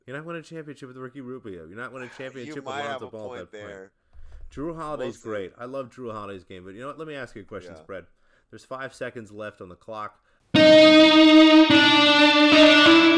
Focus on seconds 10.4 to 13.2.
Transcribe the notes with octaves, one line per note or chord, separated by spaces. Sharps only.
D#4
D4
D#4
D4
E4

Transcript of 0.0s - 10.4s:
You're not winning a championship with Ricky Rubio. You're not winning a championship You with Lonzo Ball at point that point. there. Jrue Holiday's see. great. I love Jrue Holiday's game, but you know what? Let me ask you a question, Yeah. spread. There's five seconds left on the clock.